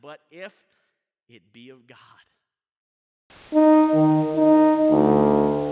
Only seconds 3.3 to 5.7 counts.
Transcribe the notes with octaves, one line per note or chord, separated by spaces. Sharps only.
D#4
D#3
D#4
D2